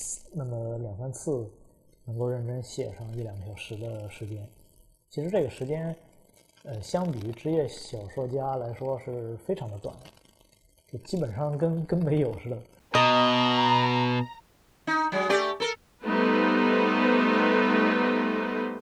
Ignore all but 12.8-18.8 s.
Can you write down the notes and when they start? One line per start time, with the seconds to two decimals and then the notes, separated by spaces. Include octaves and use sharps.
12.95 B2 D#5 A#5
14.87 D#4
15.12 F#3 G#3
15.29 A3 G4 D5
15.60 A4 A#4
16.04 G3 A3 B3 D#4 B4 C5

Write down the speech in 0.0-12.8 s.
那么两三次，能够认真写上一两个小时的时间。其实这个时间。呃，相比于职业小说家来说是非常的短，就基本上跟跟没有似的。